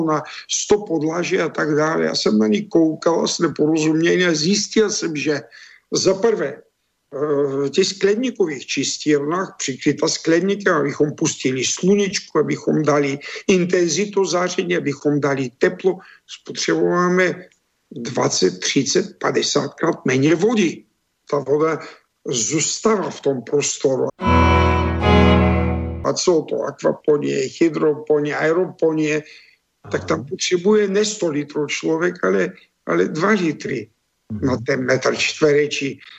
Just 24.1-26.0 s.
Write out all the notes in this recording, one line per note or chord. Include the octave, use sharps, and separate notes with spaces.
E2 B2 F#3 E4
E2 B2 F#3 G#3 G#4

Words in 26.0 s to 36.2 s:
A co to? Akvaponie, hydroponie, aeroponie. Aha. Tak tam potřebuje ne 100 litrů člověk, ale, ale 2 litry mhm. na ten metr čtvereční.